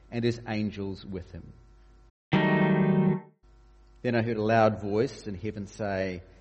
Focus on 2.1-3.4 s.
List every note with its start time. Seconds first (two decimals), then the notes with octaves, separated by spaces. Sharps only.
2.33 D#3 F#3 G3 A3 D#4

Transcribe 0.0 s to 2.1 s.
and his angels with him.